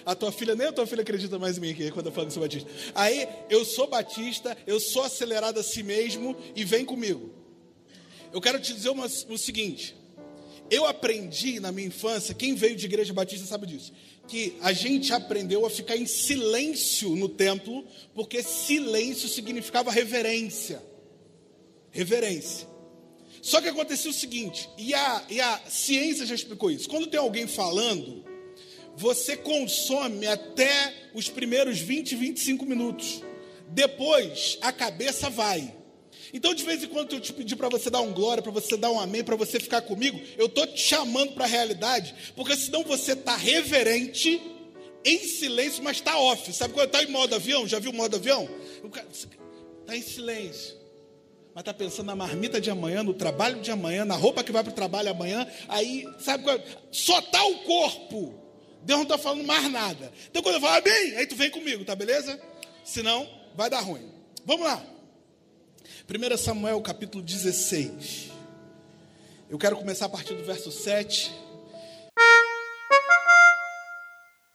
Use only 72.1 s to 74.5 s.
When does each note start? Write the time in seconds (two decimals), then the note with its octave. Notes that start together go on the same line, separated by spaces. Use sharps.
72.18 A#4
72.91 C#5
73.10 F5
73.28 F5